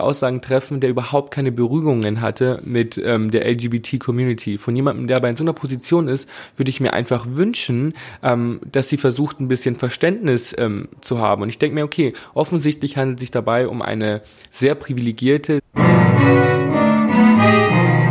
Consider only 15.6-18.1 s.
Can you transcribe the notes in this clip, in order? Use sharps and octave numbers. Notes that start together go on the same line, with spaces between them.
G#2 B2 D3 D#3 F3 G3
D3 C#4 F#4 B4
D#3 A3 D4
F#3 A3 B3 D#4
A2 G4 G#4 D#5
B2 D#3 F3 F#3